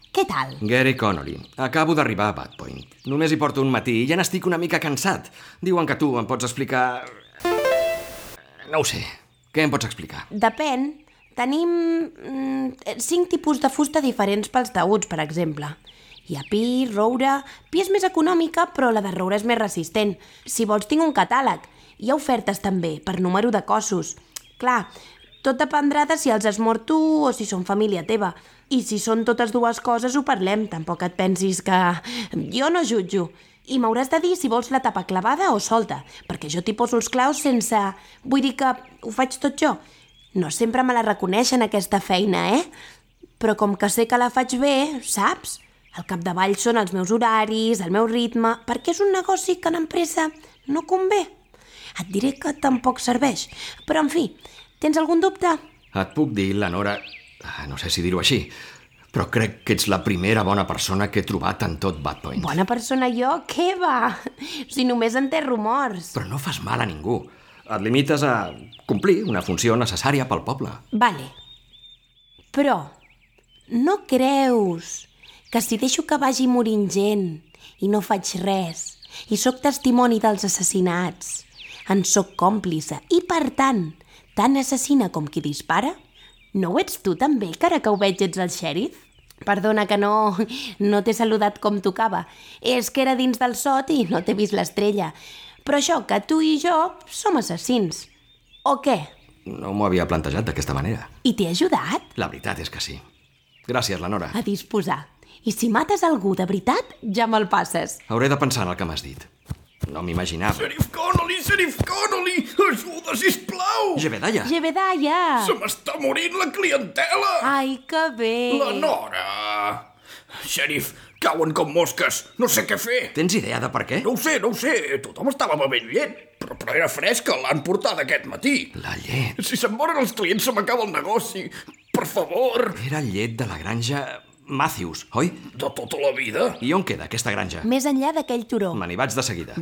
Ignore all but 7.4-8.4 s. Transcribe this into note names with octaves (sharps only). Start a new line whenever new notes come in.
F4
A4
D5
C5
E5